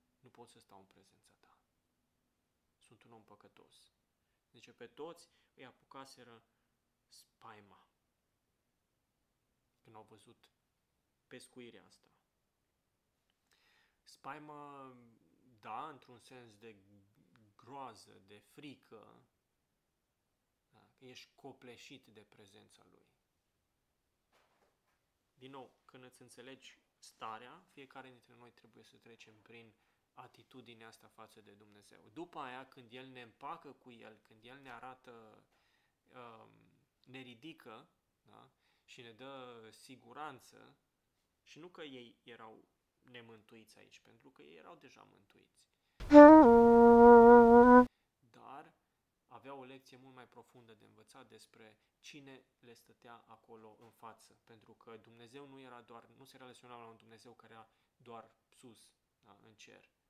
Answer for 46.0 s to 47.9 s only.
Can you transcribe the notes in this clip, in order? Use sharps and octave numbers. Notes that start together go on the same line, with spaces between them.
D4
D#4
A#3
B3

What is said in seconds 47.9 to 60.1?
dar avea o lecție mult mai profundă de învățat despre cine le stătea acolo în față, pentru că Dumnezeu nu era doar, nu se relaționa la un Dumnezeu care era doar sus, da, în cer,